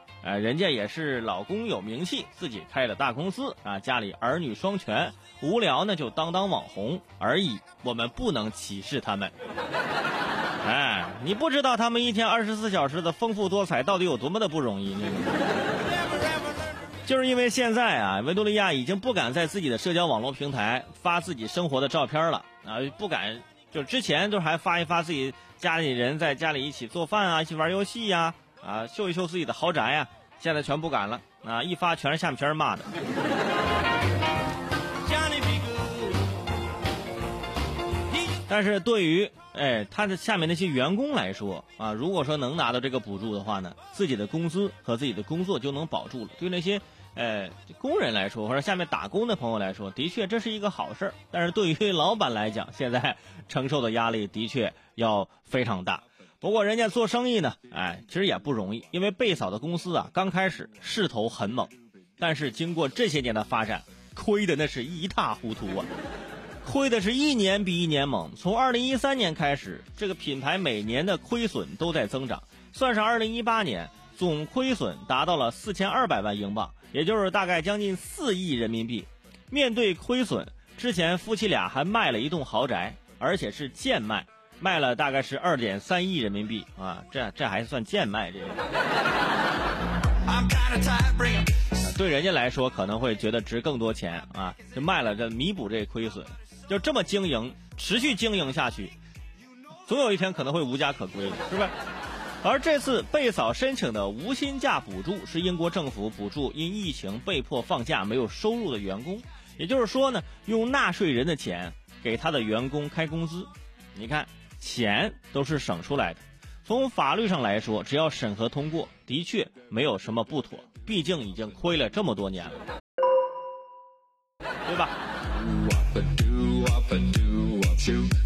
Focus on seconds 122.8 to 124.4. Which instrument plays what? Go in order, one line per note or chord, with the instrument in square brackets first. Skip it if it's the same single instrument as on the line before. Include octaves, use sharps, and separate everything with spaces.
[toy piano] C5 B5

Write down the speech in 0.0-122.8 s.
啊，人家也是老公有名气，自己开了大公司啊，家里儿女双全，无聊呢就当当网红而已。我们不能歧视他们。哎，你不知道他们一天二十四小时的丰富多彩到底有多么的不容易。就是因为现在啊，维多利亚已经不敢在自己的社交网络平台发自己生活的照片了啊，不敢。就之前都还发一发自己家里人在家里一起做饭啊，一起玩游戏呀。啊秀一秀自己的豪宅呀！现在全不敢了啊！一发全是下面全是骂的。但是对于哎他的下面那些员工来说啊，如果说能拿到这个补助的话呢，自己的工资和自己的工作就能保住了。对那些呃工人来说，或者下面打工的朋友来说，的确这是一个好事儿。但是对于老板来讲，现在承受的压力的确要非常大。不过人家做生意呢，哎，其实也不容易，因为贝嫂的公司啊，刚开始势头很猛，但是经过这些年的发展，亏的那是一塌糊涂啊，亏的是一年比一年猛。从二零一三年开始，这个品牌每年的亏损都在增长，算上二零一八年，总亏损达到了四千二百万英镑，也就是大概将近四亿人民币。面对亏损，之前夫妻俩还卖了一栋豪宅，而且是贱卖。卖了大概是二点三亿人民币啊，这这还算贱卖这个。对人家来说可能会觉得值更多钱啊，就卖了这弥补这亏损，就这么经营，持续经营下去，总有一天可能会无家可归，是不是？而这次贝嫂申请的无薪假补助是英国政府补助因疫情被迫放假没有收入的员工，也就是说呢，用纳税人的钱给他的员工开工资，你看。钱都是省出来的，从法律上来说，只要审核通过，的确没有什么不妥。毕竟已经亏了这么多年了，